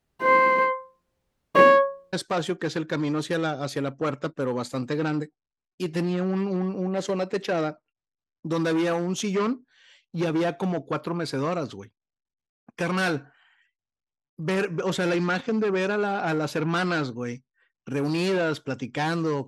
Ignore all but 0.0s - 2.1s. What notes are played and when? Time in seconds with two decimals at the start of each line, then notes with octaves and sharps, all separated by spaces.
0.23 C5
1.56 C#5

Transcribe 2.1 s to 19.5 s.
espacio que es el camino hacia la, hacia la puerta, pero bastante grande, y tenía un- un- una zona techada donde había un sillón y había como cuatro mecedoras, güey. Carnal, ver, o sea, la imagen de ver a, a las hermanas, güey, reunidas, platicando,